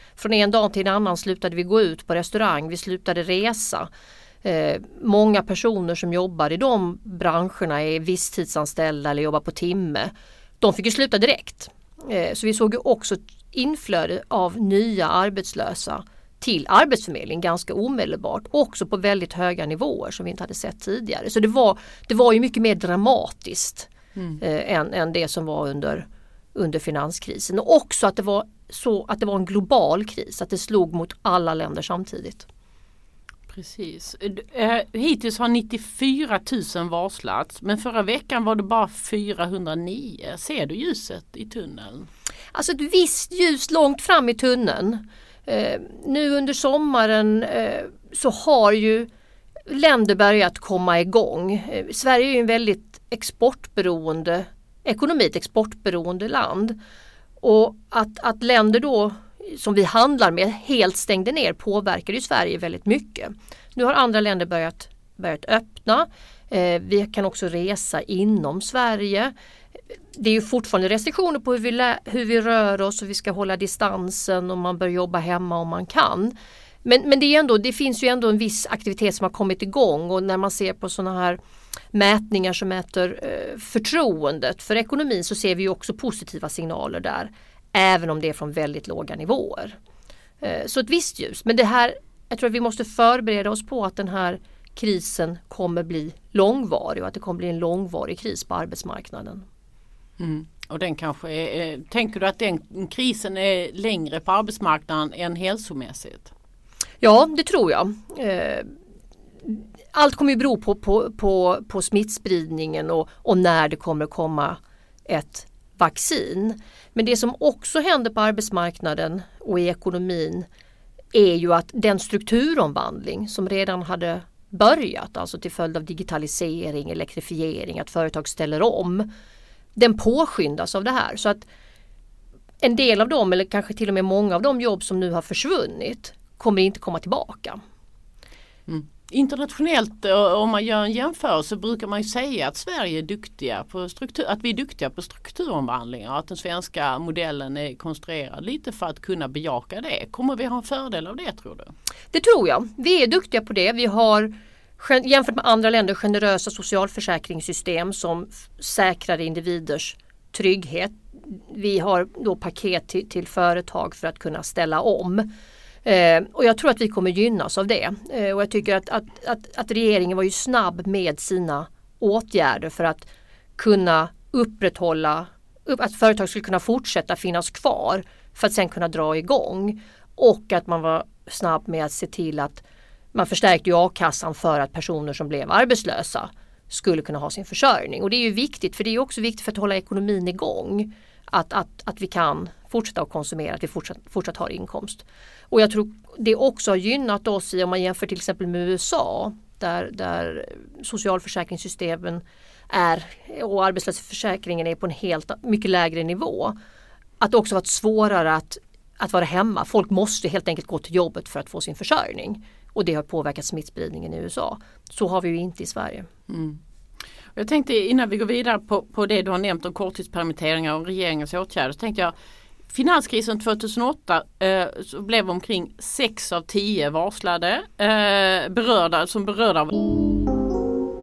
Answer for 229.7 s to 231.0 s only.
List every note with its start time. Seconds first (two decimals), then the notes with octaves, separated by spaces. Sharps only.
229.71 G#3 D4 E4
229.89 F#1
230.27 C4 G4
230.50 F#4 A#4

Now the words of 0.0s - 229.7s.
Från en dag till en annan slutade vi gå ut på restaurang, vi slutade resa. Eh, många personer som jobbar i de branscherna är visstidsanställda eller jobbar på timme. De fick ju sluta direkt. Eh, så vi såg ju också inflöde av nya arbetslösa till Arbetsförmedlingen ganska omedelbart. Också på väldigt höga nivåer som vi inte hade sett tidigare. Så det var, det var ju mycket mer dramatiskt mm. eh, än, än det som var under, under finanskrisen. Och också att det var så att det var en global kris, att det slog mot alla länder samtidigt. Precis. Eh, eh, hittills har 94 000 varslats men förra veckan var det bara 409. Ser du ljuset i tunneln? Alltså ett visst ljus långt fram i tunneln. Eh, nu under sommaren eh, så har ju länder börjat komma igång. Eh, Sverige är ju en väldigt exportberoende ekonomi, ett exportberoende land. Och att, att länder då som vi handlar med helt stängde ner påverkade ju Sverige väldigt mycket. Nu har andra länder börjat, börjat öppna. Eh, vi kan också resa inom Sverige. Det är ju fortfarande restriktioner på hur vi, hur vi rör oss och vi ska hålla distansen och man bör jobba hemma om man kan. Men, men det, är ändå, det finns ju ändå en viss aktivitet som har kommit igång och när man ser på sådana här mätningar som mäter eh, förtroendet för ekonomin så ser vi också positiva signaler där. Även om det är från väldigt låga nivåer. Eh, så ett visst ljus. Men det här, jag tror att vi måste förbereda oss på att den här krisen kommer bli långvarig och att det kommer bli en långvarig kris på arbetsmarknaden. Mm. Och den kanske är, tänker du att den krisen är längre på arbetsmarknaden än hälsomässigt? Ja det tror jag. Eh, allt kommer ju bero på, på, på, på smittspridningen och, och när det kommer komma ett vaccin. Men det som också händer på arbetsmarknaden och i ekonomin är ju att den strukturomvandling som redan hade börjat, alltså till följd av digitalisering, elektrifiering, att företag ställer om. Den påskyndas av det här så att en del av dem eller kanske till och med många av de jobb som nu har försvunnit kommer inte komma tillbaka. Mm. Internationellt eh, om man gör en jämförelse brukar man ju säga att Sverige är duktiga på struktur, att vi är duktiga på strukturomvandlingar och att den svenska modellen är konstruerad lite för att kunna bejaka det. Kommer vi ha en fördel av det tror du? Det tror jag. Vi är duktiga på det. Vi har jämfört med andra länder generösa socialförsäkringssystem som säkrar individers trygghet. Vi har då paket till, till företag för att kunna ställa om. Eh, och jag tror att vi kommer gynnas av det. Eh, och jag tycker att, att, att, att, regeringen var ju snabb med sina åtgärder för att kunna upprätthålla, upp, att företag skulle kunna fortsätta finnas kvar för att sen kunna dra igång. Och att man var snabb med att se till att man förstärkte a-kassan för att personer som blev arbetslösa skulle kunna ha sin försörjning. Och det är ju viktigt för det är också viktigt för att hålla ekonomin igång. Att, att, att vi kan fortsätta att konsumera, att vi fortsatt, fortsatt har inkomst. Och jag tror det också har gynnat oss i om man jämför till exempel med USA där, där socialförsäkringssystemen är och arbetslöshetsförsäkringen är på en helt mycket lägre nivå. Att det också varit svårare att, att vara hemma. Folk måste helt enkelt gå till jobbet för att få sin försörjning. Och det har påverkat smittspridningen i USA. Så har vi ju inte i Sverige. Mm. Jag tänkte innan vi går vidare på, på det du har nämnt om korttidspermitteringar och regeringens åtgärder. Så tänkte jag Finanskrisen 2008 eh, så blev omkring 6 av 10 varslade eh, berörda, som berörda av